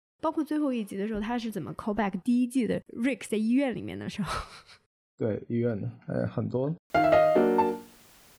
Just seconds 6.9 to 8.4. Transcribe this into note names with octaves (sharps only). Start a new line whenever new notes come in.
D#3 F5
E5
D#5 F5
F#3 A#3 D4
A5